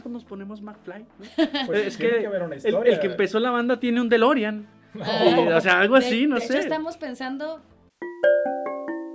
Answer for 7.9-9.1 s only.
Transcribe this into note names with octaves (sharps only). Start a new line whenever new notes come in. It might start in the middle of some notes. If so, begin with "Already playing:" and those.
F4
C5 D5
C#4
G4
E4